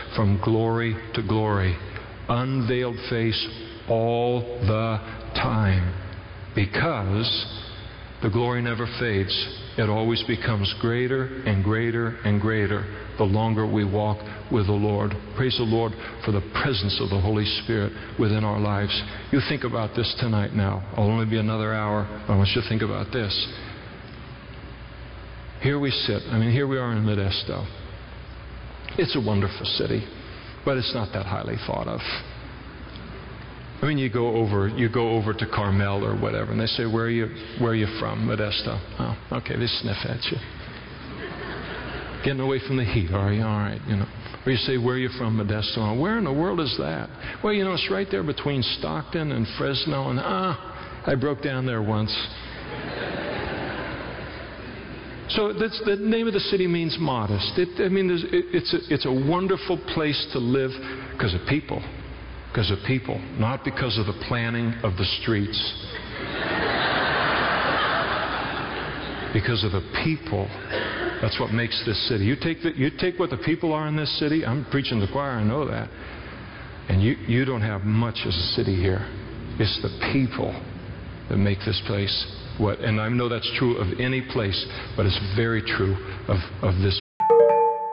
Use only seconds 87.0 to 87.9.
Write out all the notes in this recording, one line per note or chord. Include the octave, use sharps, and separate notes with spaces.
A5
A#4
D5
A5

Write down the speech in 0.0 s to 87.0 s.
from glory to glory, unveiled face all the time because the glory never fades. It always becomes greater and greater and greater the longer we walk with the Lord. Praise the Lord for the presence of the Holy Spirit within our lives. You think about this tonight now. I'll only be another hour. I want you to think about this. Here we sit. I mean, here we are in Modesto. It's a wonderful city, but it's not that highly thought of. I mean, you go over, you go over to Carmel or whatever, and they say, "Where are you? Where are you from, Modesto?" Oh, okay, they sniff at you. Getting away from the heat, are you? All right, you know. Or you say, "Where are you from, Modesto?" Where in the world is that? Well, you know, it's right there between Stockton and Fresno, and ah, I broke down there once. So the name of the city means modest. It, I mean, it, it's, a, it's a wonderful place to live because of people because of people, not because of the planning of the streets. because of the people. That's what makes this city. You take, the, you take what the people are in this city, I'm preaching the choir, I know that. And you, you don't have much as a city here. It's the people that make this place what. And I know that's true of any place, but it's very true of, of this